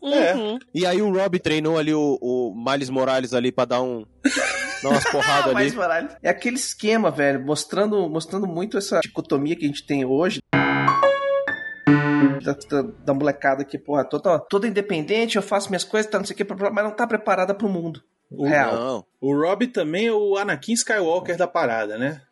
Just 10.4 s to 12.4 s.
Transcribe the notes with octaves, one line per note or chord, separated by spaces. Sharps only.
C#2
C#6
C#5
A6
D3
C#3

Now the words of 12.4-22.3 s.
da, da, da molecada que, porra, toda, toda independente, eu faço minhas coisas, tá, não sei o que, mas não tá preparada pro mundo. O- real. Não. o Rob também é o Anakin Skywalker da parada, né?